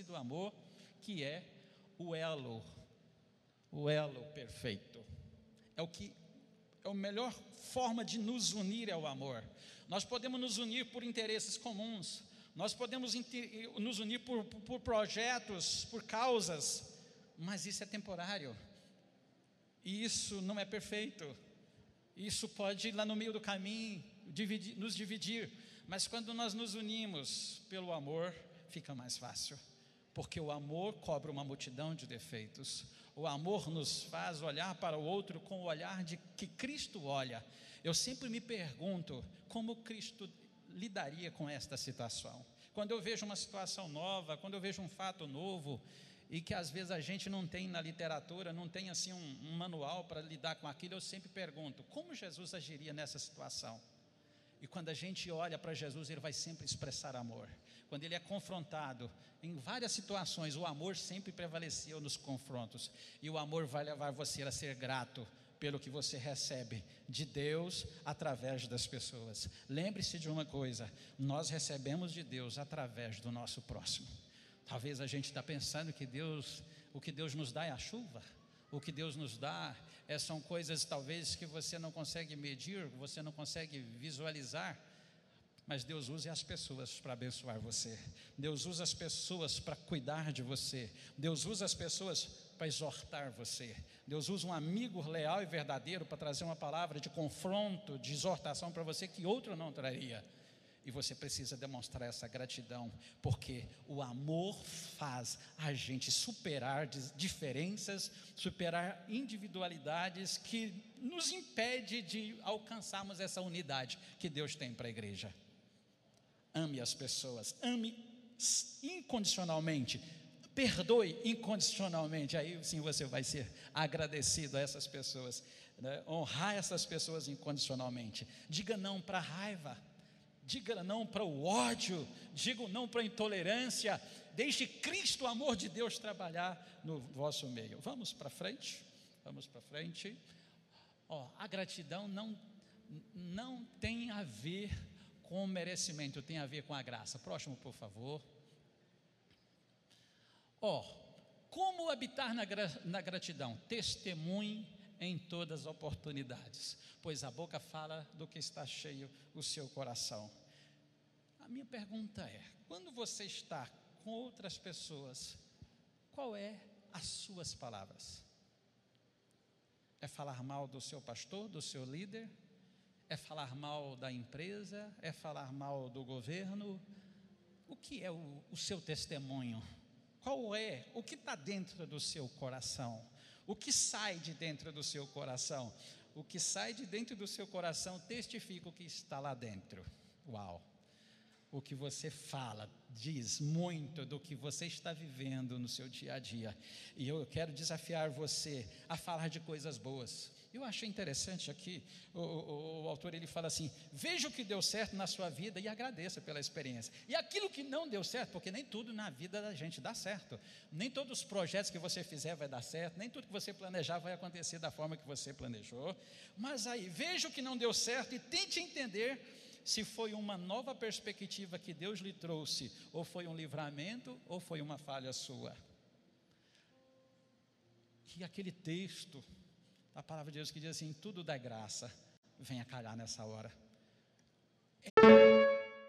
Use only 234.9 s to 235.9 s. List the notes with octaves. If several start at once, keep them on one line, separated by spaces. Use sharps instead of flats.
A4
A3
C#5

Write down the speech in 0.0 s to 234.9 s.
do amor, que é o elo, o elo perfeito. É o que é a melhor forma de nos unir ao amor. Nós podemos nos unir por interesses comuns, nós podemos nos unir por, por projetos, por causas, mas isso é temporário. E isso não é perfeito. Isso pode ir lá no meio do caminho, dividir, nos dividir. Mas quando nós nos unimos pelo amor, fica mais fácil. Porque o amor cobre uma multidão de defeitos. O amor nos faz olhar para o outro com o olhar de que Cristo olha. Eu sempre me pergunto como Cristo lidaria com esta situação? Quando eu vejo uma situação nova, quando eu vejo um fato novo, e que às vezes a gente não tem na literatura, não tem assim um, um manual para lidar com aquilo, eu sempre pergunto: como Jesus agiria nessa situação? E quando a gente olha para Jesus, ele vai sempre expressar amor. Quando ele é confrontado, em várias situações, o amor sempre prevaleceu nos confrontos. E o amor vai levar você a ser grato pelo que você recebe de Deus através das pessoas. Lembre-se de uma coisa: nós recebemos de Deus através do nosso próximo. Talvez a gente está pensando que Deus, o que Deus nos dá é a chuva, o que Deus nos dá é, são coisas talvez que você não consegue medir, você não consegue visualizar. Mas Deus usa as pessoas para abençoar você. Deus usa as pessoas para cuidar de você. Deus usa as pessoas para exortar você. Deus usa um amigo leal e verdadeiro para trazer uma palavra de confronto, de exortação para você que outro não traria. E você precisa demonstrar essa gratidão, porque o amor faz a gente superar diferenças, superar individualidades que nos impede de alcançarmos essa unidade que Deus tem para a igreja. Ame as pessoas, ame incondicionalmente, perdoe incondicionalmente, aí sim você vai ser agradecido a essas pessoas, né? honrar essas pessoas incondicionalmente. Diga não para a raiva, Diga não para o ódio, diga não para a intolerância, deixe Cristo, o amor de Deus, trabalhar no vosso meio. Vamos para frente, vamos para frente. Ó, a gratidão não, não tem a ver com merecimento, tem a ver com a graça. Próximo, por favor. Ó, como habitar na, na gratidão? Testemunhe em todas as oportunidades, pois a boca fala do que está cheio o seu coração. A minha pergunta é: quando você está com outras pessoas, qual é as suas palavras? É falar mal do seu pastor, do seu líder? É falar mal da empresa? É falar mal do governo? O que é o, o seu testemunho? Qual é? O que está dentro do seu coração? O que sai de dentro do seu coração? O que sai de dentro do seu coração testifica o que está lá dentro. Uau! O que você fala diz muito do que você está vivendo no seu dia a dia. E eu quero desafiar você a falar de coisas boas. Eu achei interessante aqui, o, o, o, autor ele fala assim: veja o que deu certo na sua vida e agradeça pela experiência. E aquilo que não deu certo, porque nem tudo na vida da gente dá certo. Nem todos os projetos que você fizer vai dar certo, nem tudo que você planejar vai acontecer da forma que você planejou. Mas aí, veja o que não deu certo e tente entender se foi uma nova perspectiva que Deus lhe trouxe, ou foi um livramento, ou foi uma falha sua. Que aquele texto a palavra de Deus que diz assim: tudo dá graça, venha calhar nessa hora. É